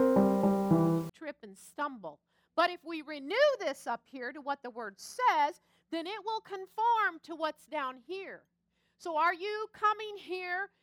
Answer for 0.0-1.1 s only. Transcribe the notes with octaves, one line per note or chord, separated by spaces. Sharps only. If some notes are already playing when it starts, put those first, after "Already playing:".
Already playing: C4 A#4 C5
G3
G3
E3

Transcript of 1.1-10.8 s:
trip and stumble. But if we renew this up here to what the Word says, then it will conform to what's down here. So are you coming here